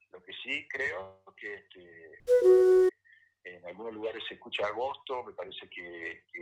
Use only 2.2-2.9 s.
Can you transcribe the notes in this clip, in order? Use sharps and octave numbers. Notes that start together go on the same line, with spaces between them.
B4
F#4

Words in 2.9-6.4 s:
en algunos lugares se escucha agosto, me parece que,